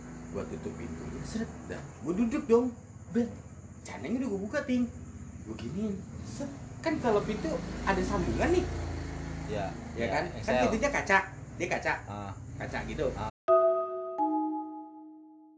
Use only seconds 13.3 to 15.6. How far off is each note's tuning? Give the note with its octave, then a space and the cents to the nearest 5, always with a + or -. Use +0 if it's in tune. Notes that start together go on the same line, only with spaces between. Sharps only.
F#4 +0 E5 +0 D#6 +5
D#4 +0 G#5 +30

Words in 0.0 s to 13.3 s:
gue tutup pintunya, seret, dah, gue duduk dong. Bel, canengnya udah gue buka ting. Gue giniin, set. Kan kalau pintu ada sambungan nih, Ya, ya kan? Kan Excel. pintunya kaca, dia kaca Ah, kaca gitu, Ah.